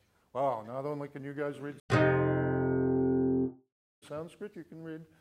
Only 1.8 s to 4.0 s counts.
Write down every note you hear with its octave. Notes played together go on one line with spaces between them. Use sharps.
F2 C3 D#4